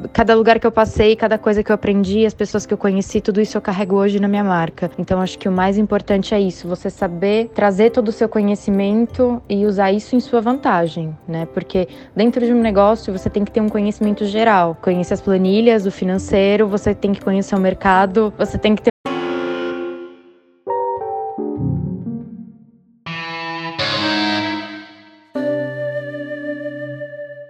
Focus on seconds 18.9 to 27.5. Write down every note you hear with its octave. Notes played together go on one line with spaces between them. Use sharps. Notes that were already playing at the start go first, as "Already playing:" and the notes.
F#3 C4 C#4 F4 A4 C5
G4 B4 C#5 A#5
A4 G5
A3 D4 F#4 G#4
E2 A2 C#3 F3 C4
D3 F#3
A3 A#3
E3
C#2 G#2 C#5
D#4 E4
C3 D4 D5